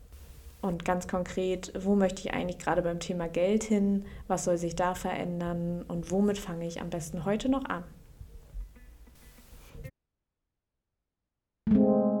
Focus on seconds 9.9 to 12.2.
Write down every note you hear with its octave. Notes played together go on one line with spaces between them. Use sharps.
G#3 A3 C4